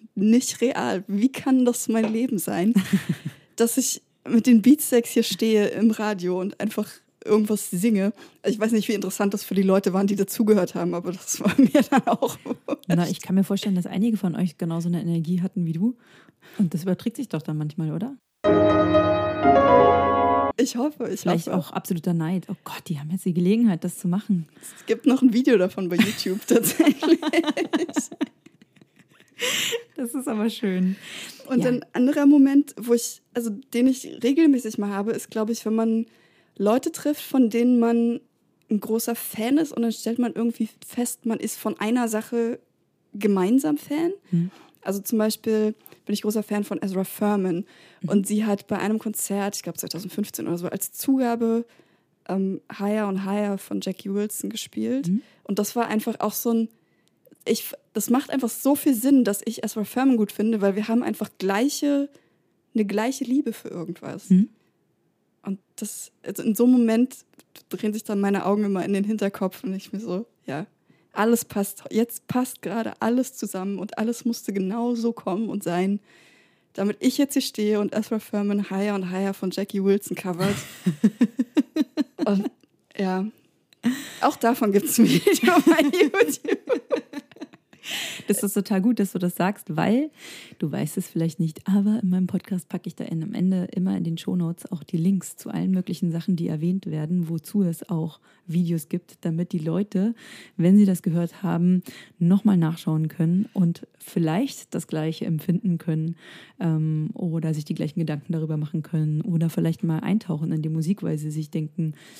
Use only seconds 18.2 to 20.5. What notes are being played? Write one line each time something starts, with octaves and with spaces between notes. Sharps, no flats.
G#2 F3 G#3 D#5
D#5
D#5
F2 C#3 G#3 F5
C#5
B4
G#4